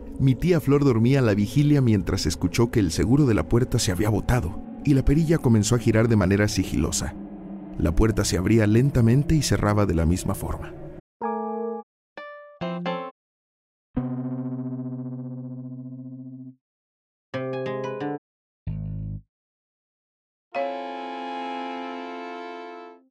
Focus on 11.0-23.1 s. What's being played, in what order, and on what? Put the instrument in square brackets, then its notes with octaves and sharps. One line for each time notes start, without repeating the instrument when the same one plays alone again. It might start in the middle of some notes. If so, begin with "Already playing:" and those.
[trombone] A3 [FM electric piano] A#4 G#5 D6
[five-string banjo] D5
[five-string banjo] E3 C4 [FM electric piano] F3
[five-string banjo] C4 C#4 A4
[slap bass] C3 B3 C4
[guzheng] C3
G#5
G#3
B4
D3
[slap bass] G#1
[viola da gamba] C4 [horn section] E4 F4 A4 [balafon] C#5 F5 [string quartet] G#5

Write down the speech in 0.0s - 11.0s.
Mi tía Flor dormía a la vigilia mientras escuchó que el seguro de la puerta se había botado y la perilla comenzó a girar de manera sigilosa. La puerta se abría lentamente y cerraba de la misma forma.